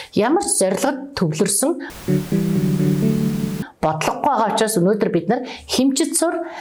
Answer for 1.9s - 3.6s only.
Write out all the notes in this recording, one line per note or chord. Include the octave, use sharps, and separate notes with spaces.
D3 F#3
E3 G3
D3 F#3
D3 F#3
F#3 A3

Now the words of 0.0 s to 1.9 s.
ямар ч зорилгод төвлөрсөн